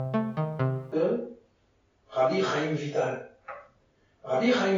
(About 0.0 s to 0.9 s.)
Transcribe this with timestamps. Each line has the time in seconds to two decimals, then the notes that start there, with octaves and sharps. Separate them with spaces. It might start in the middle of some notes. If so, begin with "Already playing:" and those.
Already playing: C3
0.14 A3
0.37 D#3
0.59 C3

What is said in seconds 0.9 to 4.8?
de Rabbi Chaim Vital. Rabbi Chaim